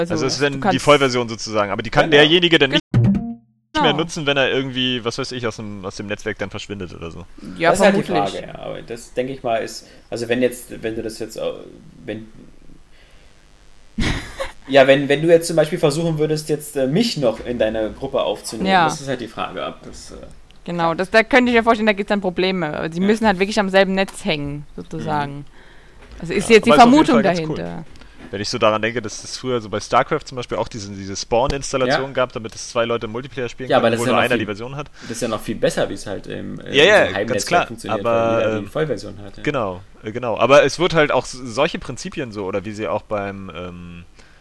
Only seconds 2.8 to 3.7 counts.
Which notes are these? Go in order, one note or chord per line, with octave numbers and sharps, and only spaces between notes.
A#2
G3
A#3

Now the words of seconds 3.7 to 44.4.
nicht mehr nutzen, wenn er irgendwie, was weiß ich, aus dem, aus dem Netzwerk dann verschwindet oder so. Ja, das vermutlich. ist halt die Frage, ja. Aber das denke ich mal ist, also wenn jetzt, wenn du das jetzt, wenn ja, wenn, wenn du jetzt zum Beispiel versuchen würdest, jetzt äh, mich noch in deine Gruppe aufzunehmen, ja. das ist halt die Frage, ob das. Äh, genau, das, da könnte ich mir vorstellen, da gibt es dann Probleme. Sie ja. müssen halt wirklich am selben Netz hängen, sozusagen. Mhm. Also ist ja, jetzt die Vermutung dahinter. Cool. Wenn ich so daran denke, dass es früher so bei StarCraft zum Beispiel auch diese, diese Spawn-Installation ja. gab, damit es zwei Leute im Multiplayer spielen ja, können, obwohl nur ja einer viel, die Version hat. Das ist ja noch viel besser, wie es halt im äh, ja, ja, ganz klar, funktioniert, aber, weil die ähm, Vollversion hat. Ja. Genau, äh, genau. Aber es wird halt auch solche Prinzipien so, oder wie sie auch beim ähm,